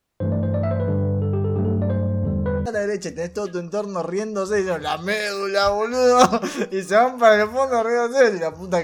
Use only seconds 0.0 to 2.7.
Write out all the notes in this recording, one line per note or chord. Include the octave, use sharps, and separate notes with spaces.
G2 E3 A3 C5
D5
C5
D5
E5
C5
B4
G2 D3 G3
A4
G4
A4
G2 F#3 A3 G4
A4
D5
C5
E2 D3 G3
B4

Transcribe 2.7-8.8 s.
a la derecha y tenés todo tu entorno riéndose, y dicen, la médula, boludo. Y se van para el fondo riéndose, y la puta